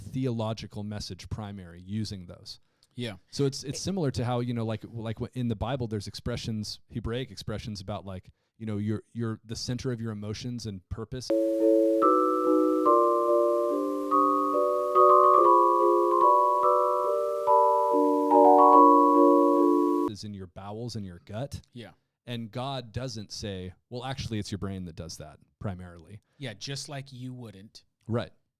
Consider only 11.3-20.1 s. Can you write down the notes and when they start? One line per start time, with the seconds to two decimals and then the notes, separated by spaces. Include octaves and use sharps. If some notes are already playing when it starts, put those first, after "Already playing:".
Already playing: E4 A4 C#5
11.60 E4 A4 C#5
12.02 D#4 F#4 B4 D6 E6
12.44 D#4 F#4 B4
12.86 F4 A#4 D5 C6 D6
13.28 F4 A#4 D5
13.70 D4 G4 C5
14.11 D4 G4 C5 C#6 D#6
14.53 F#4 B4 D5
14.95 F#4 B4 D5 C#6 D#6
15.09 C6 D6
15.24 C#6
15.34 F4 G#4 C5 D6
15.44 B5 C#6
15.80 F4 G#4 C5
16.11 C6
16.21 F#4 B4 D5 B5 C#6
16.63 F#4 B4 D5 D6 E6
17.04 G4 A#4 D5
17.47 G4 A#4 D5 A5 B5
17.89 D4 F#4 A#4 D5
18.31 D4 F#4 A#4 D5 G#5 A#5
18.45 F#5 G#5
18.58 B5 C#6
18.73 D4 F4 A#4 C#5 B5 C#6
19.14 D4 F4 A#4 C#5
19.57 D4 F4 A4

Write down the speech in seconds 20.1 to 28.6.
is in your bowels and your gut. Yeah. And god doesn't say well actually it's your brain that does that primarily Yeah. Just like you wouldn't right